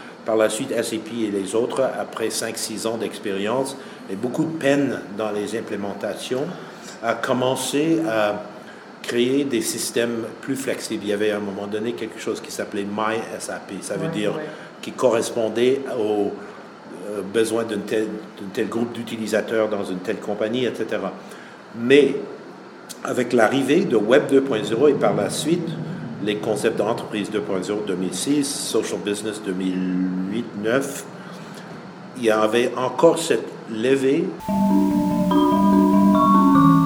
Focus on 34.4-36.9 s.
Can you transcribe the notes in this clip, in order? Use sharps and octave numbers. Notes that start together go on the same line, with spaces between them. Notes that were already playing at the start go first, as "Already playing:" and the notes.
Already playing: A5
G3
D4
F#3
F#3
D4 B5
G3
D4
G3
G3 C#6
C#4
E3 D6